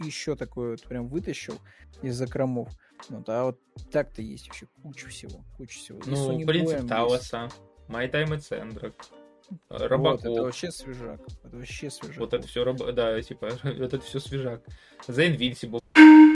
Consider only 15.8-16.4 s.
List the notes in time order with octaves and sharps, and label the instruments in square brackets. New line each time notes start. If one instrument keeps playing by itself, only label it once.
[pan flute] D#4